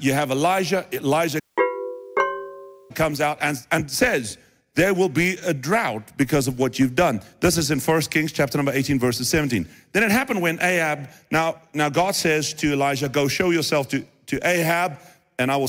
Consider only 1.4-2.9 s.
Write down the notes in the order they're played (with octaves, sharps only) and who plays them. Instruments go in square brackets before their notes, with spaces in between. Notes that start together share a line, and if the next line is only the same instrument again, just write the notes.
[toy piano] F4 G4 B4
G4 C#5 C6